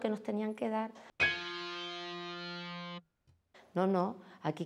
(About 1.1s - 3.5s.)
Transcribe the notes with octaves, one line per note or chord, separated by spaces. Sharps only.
F3 G#6 C#7 D#7